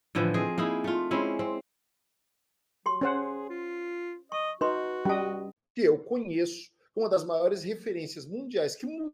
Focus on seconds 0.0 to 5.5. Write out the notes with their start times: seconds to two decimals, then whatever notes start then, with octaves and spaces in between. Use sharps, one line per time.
0.15 A2 D3 E3 F3
0.34 C4 G#4 D#5
0.58 A#3 D#4 E4 G#4
0.84 A3 F4
1.11 G#3 C4 C#4 E4
1.39 C4
2.86 F#3 G4 C6
3.01 C#4 G#4 C5 F#5
3.49 F4
4.32 D#5 C#6
4.61 D#4 F#4 B4 C6
5.05 G3 C#4 D#5 A5